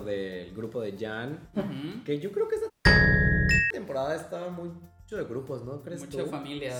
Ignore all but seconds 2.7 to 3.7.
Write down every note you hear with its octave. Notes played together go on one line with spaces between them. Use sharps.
D#1 B1 C#3 G#6 A#6
A#6 E7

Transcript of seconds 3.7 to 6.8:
temporada estaba mucho de grupos, ¿no? ¿Crees Mucho tú? familia,